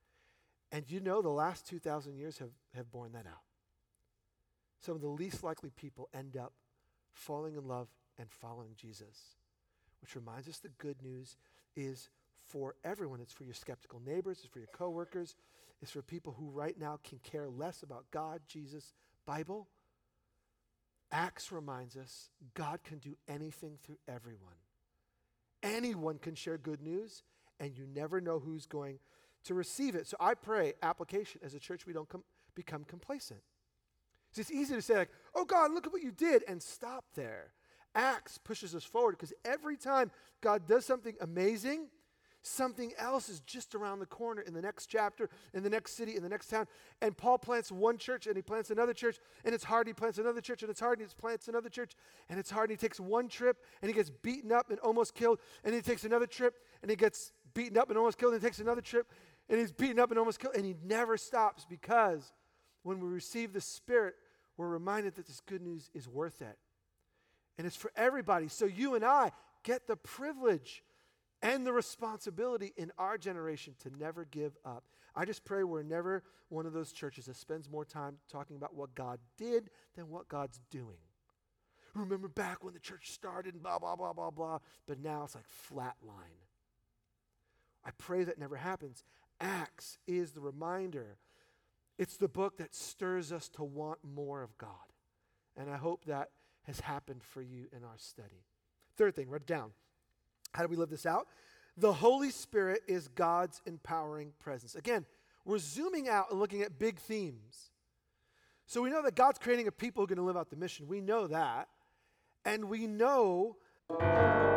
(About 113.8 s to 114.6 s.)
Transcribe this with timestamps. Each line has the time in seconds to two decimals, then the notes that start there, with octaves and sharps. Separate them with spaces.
113.89 E3
114.00 G1 F3
114.15 G1 A#3
114.23 A3
114.32 G#3
114.40 G3